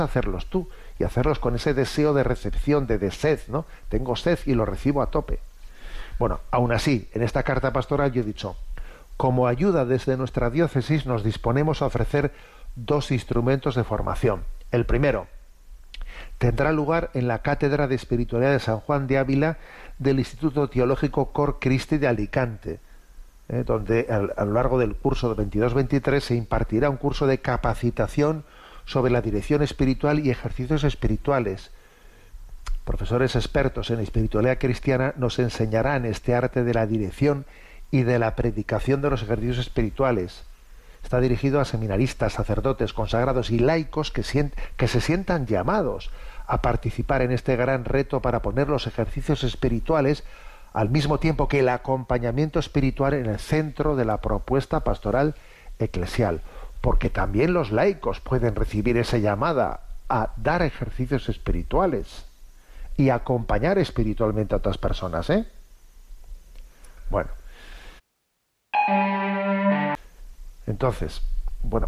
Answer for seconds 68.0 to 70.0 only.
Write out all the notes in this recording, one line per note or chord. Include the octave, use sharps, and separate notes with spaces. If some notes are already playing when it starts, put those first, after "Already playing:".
G#5
G3
D3